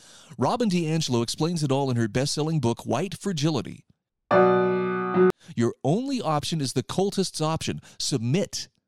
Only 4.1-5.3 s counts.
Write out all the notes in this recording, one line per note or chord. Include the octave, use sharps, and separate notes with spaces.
B2 F#3 D5
F#3